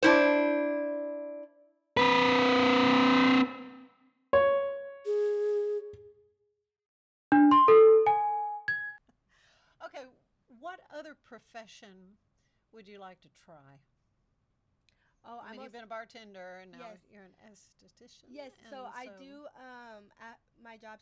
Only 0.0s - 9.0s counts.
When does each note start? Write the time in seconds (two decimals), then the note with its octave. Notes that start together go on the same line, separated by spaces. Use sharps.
0.03 D4 E4 C5
1.97 C4 B4
4.33 C#5
5.06 G#4
7.32 D4
7.51 C6
7.68 A4
8.07 G#5
8.68 G#6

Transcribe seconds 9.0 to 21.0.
Okay, what other profession would you like to try? Oh, I mean, you've been a bartender and now Yes. you're an esthetician. Yes, so and I do um at my job.